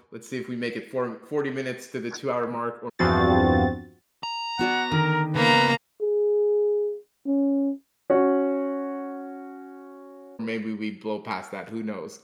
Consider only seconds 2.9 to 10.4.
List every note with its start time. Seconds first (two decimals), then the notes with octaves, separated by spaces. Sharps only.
2.99 E2 G2 F3 C4 F#4 A6
4.23 A#5
4.59 B3 F#4 D5 F#5
4.91 D3 D#3 A#4
5.35 C#3 A#3 B3 B4 A#5
6.01 G#4
7.26 C#4
8.10 C#4 F#4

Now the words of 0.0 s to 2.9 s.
Let's see if we make it for 40 minutes to the two hour mark, or